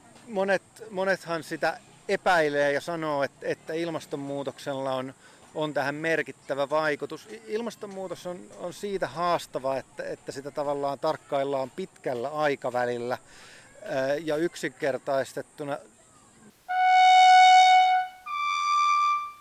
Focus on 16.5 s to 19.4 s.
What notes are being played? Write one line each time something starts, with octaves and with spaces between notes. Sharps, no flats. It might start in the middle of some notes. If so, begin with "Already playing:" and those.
F#5
D6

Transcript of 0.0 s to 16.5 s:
monet, monethan sitä epäilee ja sanoo, että, että ilmastonmuutoksella on, on tähän merkittävä vaikutus. Ilmastonmuutos on, on siitä haastava, että, että sitä tavallaan tarkkaillaan pitkällä aikavälillä ja yksinkertaistettuna